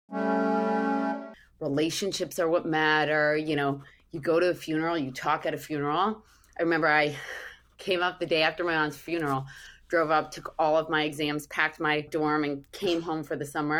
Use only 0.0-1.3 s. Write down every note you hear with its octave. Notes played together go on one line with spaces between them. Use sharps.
G3 A3 C#4